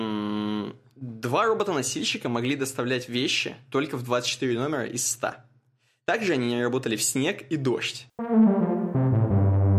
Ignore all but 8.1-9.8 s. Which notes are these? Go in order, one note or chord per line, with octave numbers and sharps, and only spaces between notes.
A#3
A3
G3
F3
C3
A2
G2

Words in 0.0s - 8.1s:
два робота-носильщика могли доставлять вещи только в 24 номера из 100. Также они не работали в снег и дождь.